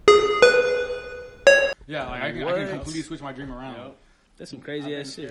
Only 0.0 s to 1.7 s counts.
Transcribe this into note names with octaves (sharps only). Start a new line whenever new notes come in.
G#4
B4
C#5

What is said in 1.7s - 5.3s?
Yeah, like, I can, I can completely switch my dream around. that's some crazy ass shit.